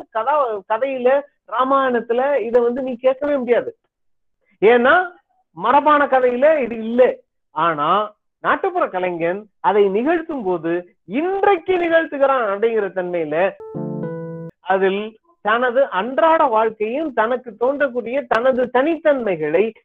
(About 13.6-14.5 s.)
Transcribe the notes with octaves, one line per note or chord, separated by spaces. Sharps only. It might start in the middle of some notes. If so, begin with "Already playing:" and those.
Already playing: A4
D3 F3 A3
E3 B4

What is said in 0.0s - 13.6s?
கதா கதையில ராமாயணத்துல இத வந்து நீ கேட்கவே முடியாது. ஏன்னா மரபான கதையில இது இல்லை. ஆனா நாட்டுப்புற கலைஞன் அதை நிகழ்த்தும் போது இன்றைக்கு நிகழ்த்துகிறான் அப்படிங்கிற தன்மையில